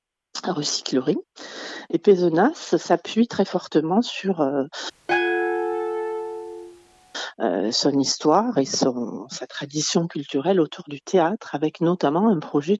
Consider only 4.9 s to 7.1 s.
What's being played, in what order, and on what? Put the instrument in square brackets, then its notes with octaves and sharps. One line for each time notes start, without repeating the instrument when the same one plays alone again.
[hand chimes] F4 [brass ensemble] A4 [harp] F#5 G#5 G#6